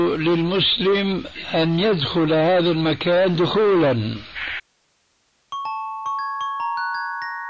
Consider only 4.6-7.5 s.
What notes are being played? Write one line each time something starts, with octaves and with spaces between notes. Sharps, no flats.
C#6
A5
C#6
G#6
C#6
A#5
F#6
G#6
A#6